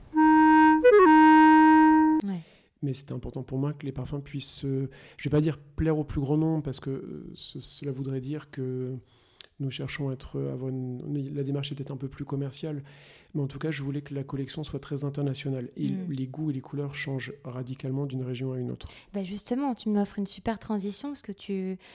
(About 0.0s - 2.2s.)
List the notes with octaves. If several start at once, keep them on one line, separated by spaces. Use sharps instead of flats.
D#4
B4
G#4
F#4
D#4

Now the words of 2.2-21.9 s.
Ouais mais c'était important pour moi que les parfums puissent, je ne vais pas dire plaire au plus grand nombre, parce que euh, cela voudrait dire que nous cherchons à être, avoir la démarche est peut-être un peu plus commerciale, mais en tout cas, je voulais que la collection soit très internationale. Et mm. les goûts et les couleurs changent radicalement d'une région à une autre. Bah justement, tu m'offres une super transition parce que tu,